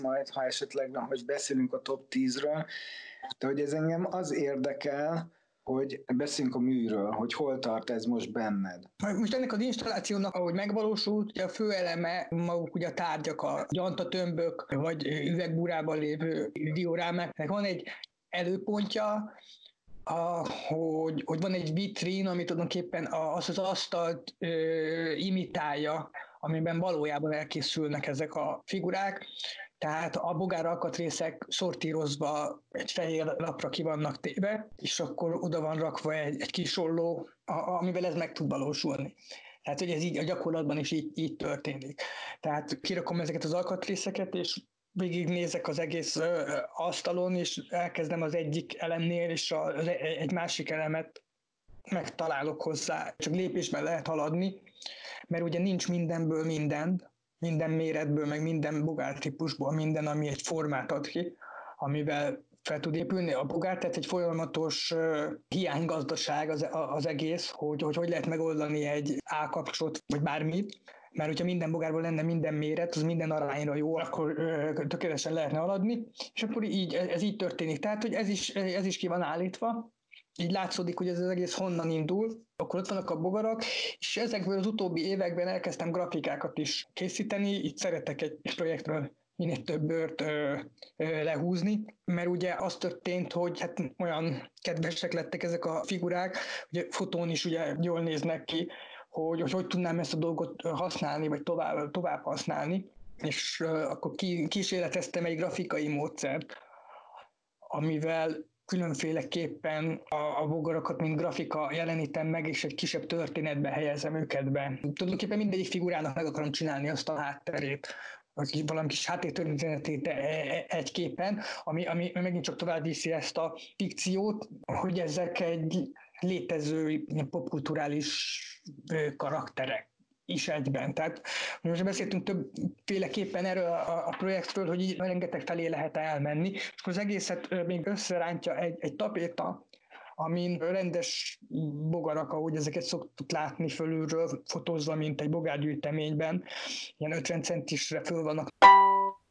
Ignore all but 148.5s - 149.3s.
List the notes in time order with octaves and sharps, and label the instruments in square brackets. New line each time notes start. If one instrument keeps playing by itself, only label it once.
[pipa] G3 B5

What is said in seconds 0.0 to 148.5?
majd, ha esetleg, hogy beszélünk a top 10-ről, de hogy ez engem az érdekel, hogy beszéljünk a műről, hogy hol tart ez most benned. Most ennek az installációnak, ahogy megvalósult, ugye a fő eleme maguk ugye a tárgyak, a gyantatömbök, vagy üvegbúrában lévő diorámák. Van egy előpontja, a, hogy, hogy van egy vitrín, ami tulajdonképpen az az asztalt ö, imitálja, amiben valójában elkészülnek ezek a figurák, tehát a bogár alkatrészek sortírozva egy fehér lapra ki vannak téve, és akkor oda van rakva egy, egy kis olló, amivel ez meg tud valósulni. Tehát, hogy ez így a gyakorlatban is így, így történik. Tehát kirakom ezeket az alkatrészeket, és végignézek az egész asztalon, és elkezdem az egyik elemnél, és az, e, egy másik elemet megtalálok hozzá. Csak lépésben lehet haladni, mert ugye nincs mindenből minden, minden méretből, meg minden bogártípusból minden, ami egy formát ad ki, amivel fel tud épülni a bogár, tehát egy folyamatos hiánygazdaság az, az egész, hogy, hogy hogy lehet megoldani egy állkapcsot, vagy bármit, mert hogyha minden bogárból lenne minden méret, az minden arányra jó, akkor tökéletesen lehetne aladni, és akkor így, ez így történik. Tehát, hogy ez is, ez is ki van állítva, így látszódik, hogy ez az egész honnan indul, akkor ott vannak a bogarak, és ezekből az utóbbi években elkezdtem grafikákat is készíteni, itt szeretek egy projektről minél több bőrt ö, ö, lehúzni, mert ugye az történt, hogy hát olyan kedvesek lettek ezek a figurák, ugye fotón is ugye jól néznek ki, hogy, hogy hogy tudnám ezt a dolgot használni, vagy tovább, tovább használni, és uh, akkor ki, kísérleteztem egy grafikai módszert, amivel különféleképpen a, a bogarakat, mint grafika jelenítem meg, és egy kisebb történetbe helyezem őket be. Tulajdonképpen mindegyik figurának meg akarom csinálni azt a hátterét, vagy valami kis háttértörténetét e, e, egy képen, ami, ami megint csak tovább viszi ezt a fikciót, hogy ezek egy létező popkulturális karakterek is egyben. Tehát most beszéltünk többféleképpen erről a, a projektről, hogy így rengeteg felé lehet elmenni, és akkor az egészet még összerántja egy, egy tapéta, amin rendes bogarak, ahogy ezeket szoktuk látni fölülről, fotózva, mint egy bogárgyűjteményben, ilyen 50 centisre föl vannak